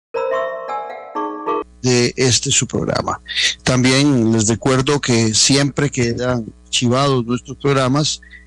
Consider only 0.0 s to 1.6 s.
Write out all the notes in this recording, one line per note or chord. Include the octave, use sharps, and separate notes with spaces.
A#4 C5 D5 A#5 B5 E6
E5 C6 C#6 E6
D5 F#5 G#5 E6
F5 F#5
D#4 G#4 D5 C#6
D#4 F4 G#4 A#4 F5 C#6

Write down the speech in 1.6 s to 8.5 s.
de este su programa. También les recuerdo que siempre quedan archivados nuestros programas